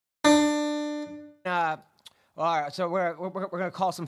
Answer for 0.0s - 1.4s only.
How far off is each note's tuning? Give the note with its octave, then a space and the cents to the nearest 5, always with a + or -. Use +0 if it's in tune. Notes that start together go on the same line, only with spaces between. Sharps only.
D4 +20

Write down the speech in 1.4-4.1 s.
Uh, all right, so we're we're, we're gonna call some